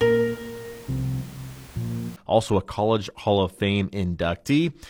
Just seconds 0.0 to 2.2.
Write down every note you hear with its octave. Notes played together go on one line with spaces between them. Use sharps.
A#2 A#3 A#4
C2 C3 F3 C4
A#2 F3 A#3